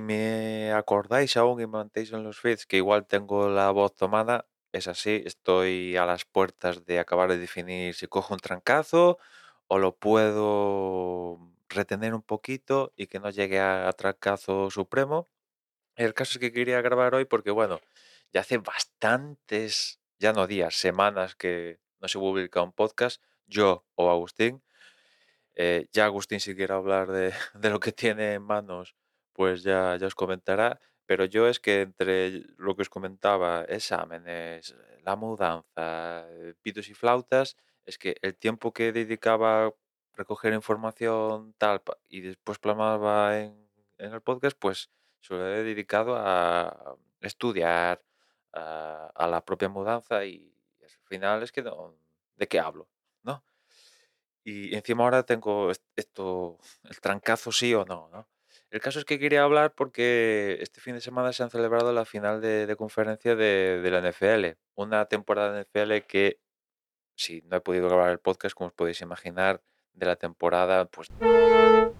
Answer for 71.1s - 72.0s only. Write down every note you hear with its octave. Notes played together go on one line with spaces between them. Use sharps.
A3 A4 A#4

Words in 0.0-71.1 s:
me acordáis aún y mantéis en los feeds, que igual tengo la voz tomada. Es así, estoy a las puertas de acabar de definir si cojo un trancazo o lo puedo retener un poquito y que no llegue a, trancazo supremo. El caso es que quería grabar hoy porque, bueno, ya hace bastantes, ya no días, semanas que no se publica un podcast, yo o Agustín. Eh, ya Agustín, si quiere hablar de, lo que tiene en manos, pues ya, ya os comentará. Pero yo es que entre lo que os comentaba, exámenes, la mudanza, eh, pitos y flautas, es que el tiempo que dedicaba a recoger información tal y después plasmaba en, el podcast, pues se lo he dedicado a estudiar, a, la propia mudanza y, al final es que ¿de qué hablo? ¿No? Y encima ahora tengo esto, el trancazo sí o no, ¿no? El caso es que quería hablar porque este fin de semana se han celebrado la final de, conferencia de, la NFL. Una temporada de NFL que, si no he podido grabar el podcast, como os podéis imaginar, de la temporada, pues